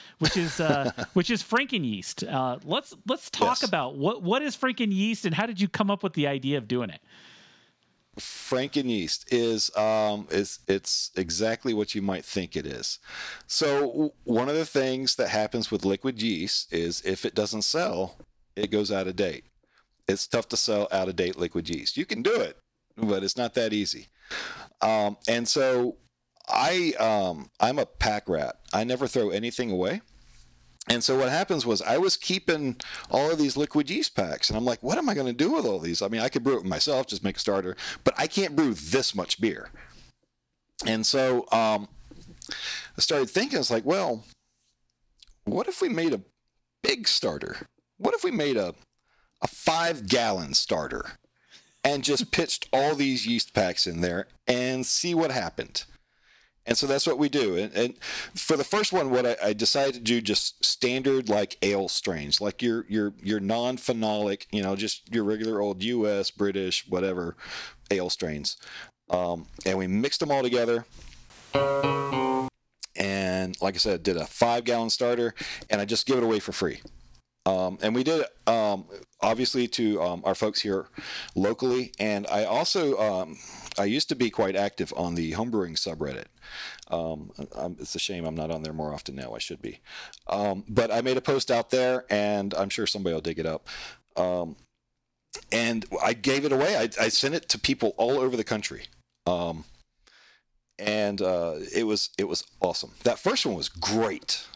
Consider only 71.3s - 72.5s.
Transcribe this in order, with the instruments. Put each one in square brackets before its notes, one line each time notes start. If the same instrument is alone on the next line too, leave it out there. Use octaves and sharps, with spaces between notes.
[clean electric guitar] C#3 [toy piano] C#5
[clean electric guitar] C#3 [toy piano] A#4
[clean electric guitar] C3 [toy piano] B5